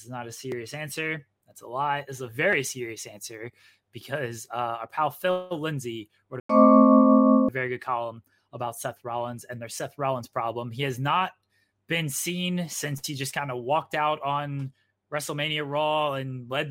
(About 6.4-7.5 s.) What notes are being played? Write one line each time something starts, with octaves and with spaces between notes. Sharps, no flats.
A3 C4 C5 D#5 C#6 D6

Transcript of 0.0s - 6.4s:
is not a serious answer. That's a lie. This is a very serious answer because uh, our pal Phil Lindsay wrote